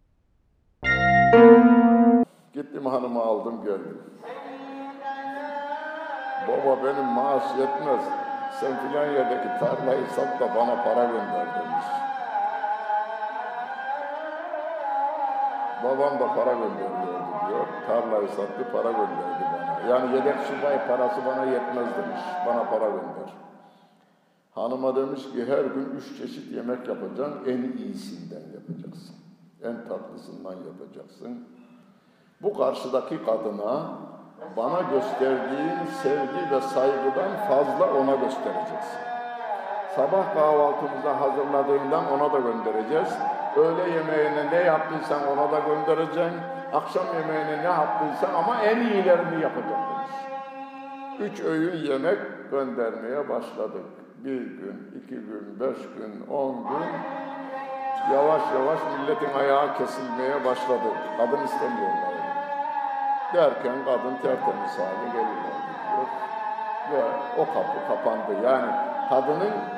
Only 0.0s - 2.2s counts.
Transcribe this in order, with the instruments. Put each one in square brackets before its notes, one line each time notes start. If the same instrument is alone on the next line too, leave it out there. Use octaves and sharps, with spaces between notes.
[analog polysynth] C2 F5 A#6
[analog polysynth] A#3 B3 [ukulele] A#4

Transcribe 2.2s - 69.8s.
Gittim hanımı aldım geldim. Baba benim maaş yetmez. Sen filan yerdeki tarlayı sat da bana para gönder demiş. Babam da para gönderiyordu diyor. Tarlayı sattı para gönderdi bana. Yani yedek subay parası bana yetmez demiş. Bana para gönder. Hanıma demiş ki her gün üç çeşit yemek yapacaksın. En iyisinden yapacaksın. En tatlısından yapacaksın. Bu karşıdaki kadına bana gösterdiğin sevgi ve saygıdan fazla ona göstereceksin. Sabah kahvaltımıza hazırladığından ona da göndereceğiz. Öğle yemeğine ne yaptıysan ona da göndereceksin. Akşam yemeğine ne yaptıysan ama en iyilerini yapacağım demiş. Üç öğün yemek göndermeye başladık. Bir gün, iki gün, beş gün, on gün. Yavaş yavaş milletin ayağı kesilmeye başladı. Kadın istemiyorlar. Derken kadın tertemiz hale geliyor. Ve o kapı kapandı. Yani kadının